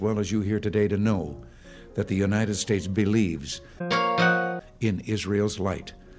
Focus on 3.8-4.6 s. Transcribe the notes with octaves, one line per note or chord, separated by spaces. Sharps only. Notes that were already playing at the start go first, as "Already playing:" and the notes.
Already playing: F3
A#3 C#5 F5
F3 D#5 F#5